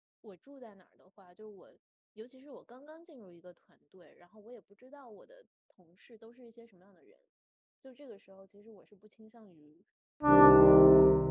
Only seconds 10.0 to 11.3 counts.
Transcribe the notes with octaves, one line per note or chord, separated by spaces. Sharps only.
C2 C3 D#3 D4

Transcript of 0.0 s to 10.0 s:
我住在哪儿的话，就是我，尤其是我刚刚进入一个团队，然后我也不知道我的同事都是一些什么样的人。就这个时候，其实我是不倾向于